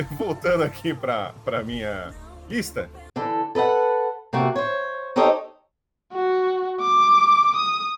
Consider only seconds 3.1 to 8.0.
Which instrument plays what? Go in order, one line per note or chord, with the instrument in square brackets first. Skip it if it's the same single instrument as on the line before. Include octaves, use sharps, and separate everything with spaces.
[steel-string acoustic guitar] D3 E3 A4
A4 B4 D#5 F#5
C3 A3 A#3 F#4
C5 C#5
D#4 G4 A4 C5 C#5 D#5
[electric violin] F#4
D6
D#6